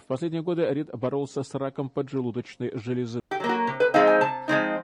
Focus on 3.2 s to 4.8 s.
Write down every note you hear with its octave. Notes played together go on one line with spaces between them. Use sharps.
G4
F#3 A#3
F#4
C3
B4
F3 G#3 C4 D#4 F5
G#5
C3 A5
F3 G#3 C4 D#4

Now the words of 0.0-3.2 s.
В последние годы Рид боролся с раком поджелудочной железы.